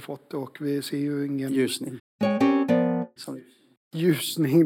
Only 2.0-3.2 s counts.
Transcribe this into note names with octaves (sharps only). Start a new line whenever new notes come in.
G#3 C#5 G5
C4 C#4 G4 A#4
F3 B3 A#4 D5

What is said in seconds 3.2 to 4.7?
Som... ljusning